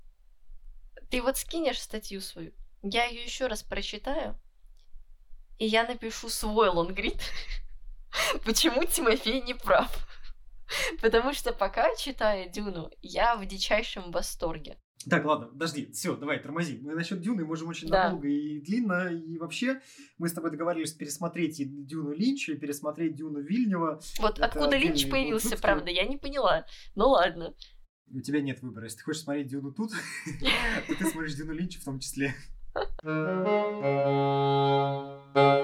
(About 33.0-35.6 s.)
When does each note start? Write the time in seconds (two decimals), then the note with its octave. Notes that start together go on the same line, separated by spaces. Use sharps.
33.06 D#3
33.25 F#3
33.44 G#3
33.82 C#3
34.02 C#3
35.36 C#3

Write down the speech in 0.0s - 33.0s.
Ты вот скинешь статью свою, я ее еще раз прочитаю, и я напишу свой лонгрид, почему Тимофей не прав. Потому что пока читаю Дюну, я в дичайшем восторге. Так, ладно, подожди, все, давай, тормози. Мы насчет Дюны можем очень да. долго и длинно, и вообще мы с тобой договорились пересмотреть и Дюну Линча, и пересмотреть Дюну Вильнева. Вот Это откуда Линч появился, выпуски. правда, я не поняла. Ну ладно. У тебя нет выбора. Если ты хочешь смотреть Дюну тут, то ты смотришь Дюну Линча в том числе.